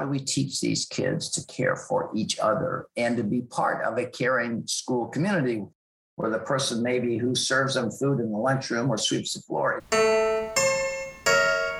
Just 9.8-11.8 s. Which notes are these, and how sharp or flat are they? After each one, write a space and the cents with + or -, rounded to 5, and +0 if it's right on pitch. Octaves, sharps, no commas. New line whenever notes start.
A3 +0 A5 +45
C5 +45 A5 +15 C6 +35
A#4 +0 C#5 +0 E5 -35